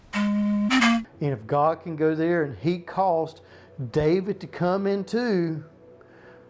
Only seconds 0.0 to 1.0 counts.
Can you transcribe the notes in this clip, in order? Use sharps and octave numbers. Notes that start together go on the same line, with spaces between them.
G#3
C4
A#3